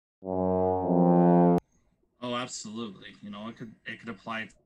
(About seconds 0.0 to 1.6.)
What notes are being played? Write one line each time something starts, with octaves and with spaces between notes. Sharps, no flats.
F#2
F2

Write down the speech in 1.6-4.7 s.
Oh, absolutely. You know, it could it could apply